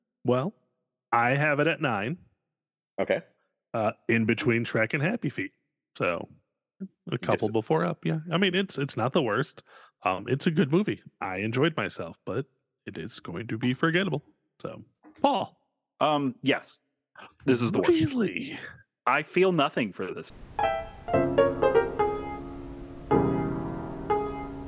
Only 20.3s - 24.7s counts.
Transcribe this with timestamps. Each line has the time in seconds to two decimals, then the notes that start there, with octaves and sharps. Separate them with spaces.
20.59 G#5
20.63 E5 G5
21.08 F5
21.13 G1 F2 C#3 F3 C5 E5
21.38 A#4 C#5
21.62 G#4 C5
21.75 G4 A#4
21.99 G#4
23.11 E1 E2 C#3 E3 G3 G#4
24.10 G#4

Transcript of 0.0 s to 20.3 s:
Well, I have it at nine, Okay. uh, in between Shrek and Happy Feet. So a couple before up. Yeah. I mean, it's it's not the worst. Um, it's a good movie. I enjoyed myself, but it is going to be forgettable. So, Paul, Um, yes. This is the worst. Really, I feel nothing for this